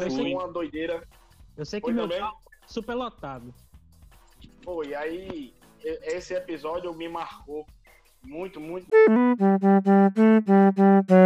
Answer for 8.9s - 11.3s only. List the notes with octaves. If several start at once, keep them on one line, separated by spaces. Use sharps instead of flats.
A4
A3
B3
G3
G3
G3
A3
G3
G3
F#3